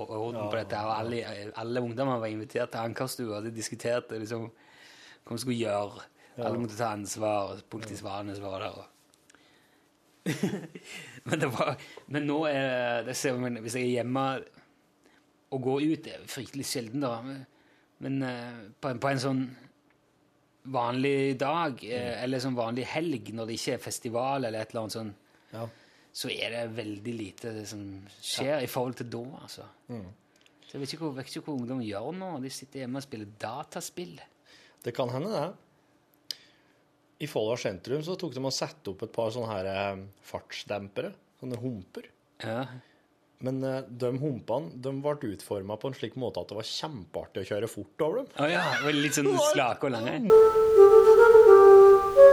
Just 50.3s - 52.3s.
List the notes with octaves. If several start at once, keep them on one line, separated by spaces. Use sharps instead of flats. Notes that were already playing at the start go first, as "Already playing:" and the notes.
Already playing: A4
G4
A4
A4
A#4
A4
G4
C#5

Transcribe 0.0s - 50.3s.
orden på dette? Og alle, alle ungdommer var invitert til ankerstua, de diskuterte liksom, hva vi skulle gjøre. Alle måtte ta ansvar, politisvarene var der. Men, det var, men nå er det ser, man, Hvis jeg er hjemme og går ut Det er fryktelig sjelden, da. Men, eh, på, en- på en sånn vanlig dag, eh, eller sånn vanlig helg, når det ikke er festival eller et eller annet sånn, Ja. Så er det veldig lite det som skjer i forhold til da, altså. Så jeg vet ikke, hvor, vet ikke hva ungdom gjør nå. De sitter hjemme og spiller dataspill. Det kan hende, det. I Folldal sentrum så tok de og satte opp et par sånne her eh, fartsdempere. Sånne humper. Ja. Men eh, de humpene de ble utforma på en slik måte at det var kjempeartig å kjøre fort over dem. Oh, ja, det var litt sånn slak og